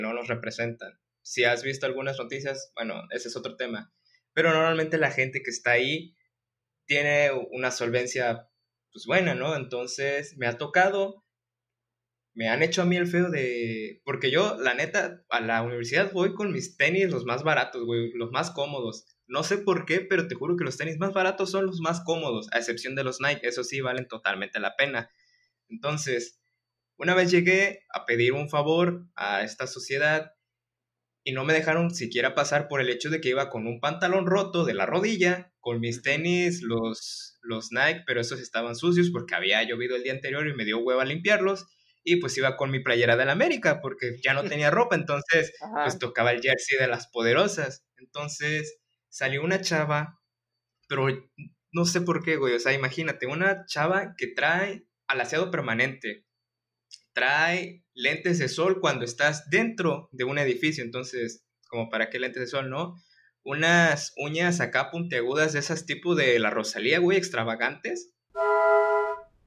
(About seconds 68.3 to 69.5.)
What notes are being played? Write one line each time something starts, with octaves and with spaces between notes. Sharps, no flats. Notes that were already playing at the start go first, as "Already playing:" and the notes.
G#4 E5 B5 F6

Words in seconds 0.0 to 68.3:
no nos representan. Si has visto algunas noticias, bueno, ese es otro tema. Pero normalmente la gente que está ahí tiene una solvencia pues buena, ¿no? Entonces me ha tocado me han hecho a mí el feo de... Porque yo, la neta, a la universidad voy con mis tenis los más baratos, güey, los más cómodos. No sé por qué, pero te juro que los tenis más baratos son los más cómodos, a excepción de los Nike, eso sí, valen totalmente la pena. Entonces, una vez llegué a pedir un favor a esta sociedad y no me dejaron siquiera pasar por el hecho de que iba con un pantalón roto de la rodilla, con mis tenis, los, los Nike, pero esos estaban sucios porque había llovido el día anterior y me dio hueva limpiarlos y pues iba con mi playera del América porque ya no tenía ropa, entonces pues tocaba el jersey de las poderosas. Entonces salió una chava, pero no sé por qué, güey, o sea, imagínate, una chava que trae alaciado permanente, trae lentes de sol cuando estás dentro de un edificio, entonces, como para qué lentes de sol, ¿no? Unas uñas acá puntiagudas de esas tipo de la Rosalía, güey, extravagantes.